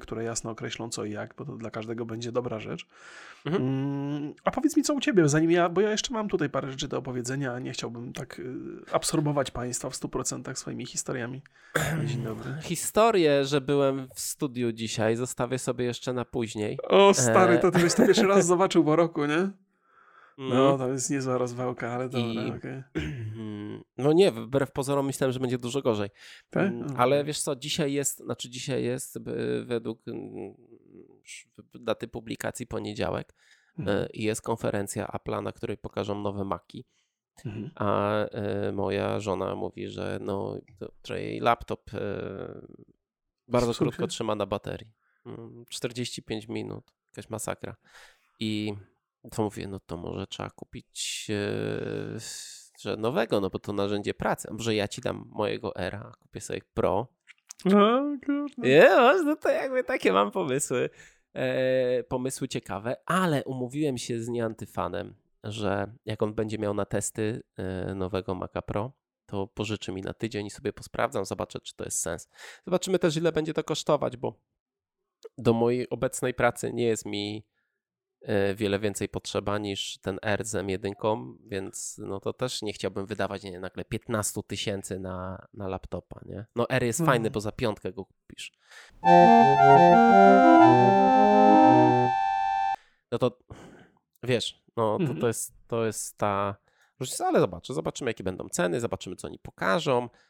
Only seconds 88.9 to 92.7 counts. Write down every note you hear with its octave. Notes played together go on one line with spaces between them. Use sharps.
F3 G5 A5
A#3
C#3
C#3 F5 G5
A#5
F3 G5 A5
A#3 F5 G5
G3
C4
E4
B2 G5 A5
G3
C4
G#3
C4
D#4
B2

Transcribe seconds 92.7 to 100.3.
No to wiesz, no to, mhm. to, jest, to jest ta różnica, ale zobaczę, zobaczymy jakie będą ceny, zobaczymy co oni pokażą